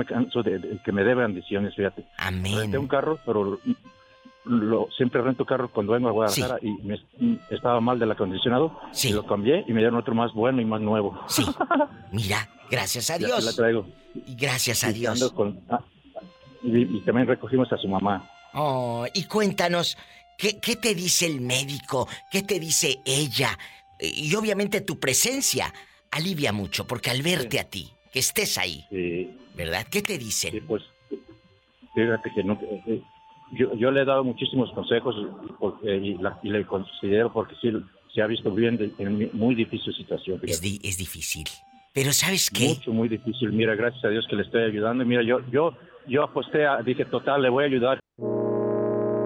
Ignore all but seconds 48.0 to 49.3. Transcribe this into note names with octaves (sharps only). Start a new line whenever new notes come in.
A#2 G#3 D#4